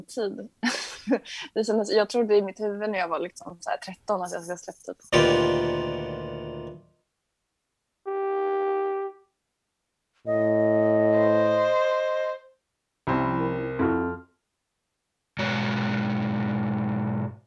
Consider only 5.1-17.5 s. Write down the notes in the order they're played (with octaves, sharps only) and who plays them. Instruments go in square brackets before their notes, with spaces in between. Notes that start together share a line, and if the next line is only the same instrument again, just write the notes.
[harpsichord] D2 A#2 D#3 B3 F4 G4
[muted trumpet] G4
[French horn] A2 [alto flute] D#5
[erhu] C5
[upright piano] C2 C4 [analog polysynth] F3 C#4 E4 [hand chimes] B5
[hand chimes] A#4
[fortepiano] F2 [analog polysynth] E4 F#4 [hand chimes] C6 F6
[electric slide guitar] G#2 B2 G#3 F#4 C#5 A#5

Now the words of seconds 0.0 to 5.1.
tid. det kändes, jag trodde i mitt huvud när jag var liksom så här 13 att jag ska släppa typ